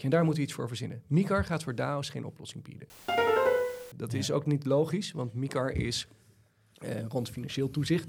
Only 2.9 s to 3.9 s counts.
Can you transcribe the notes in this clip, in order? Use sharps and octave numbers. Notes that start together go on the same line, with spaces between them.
F5
A#4
A4
C5
B4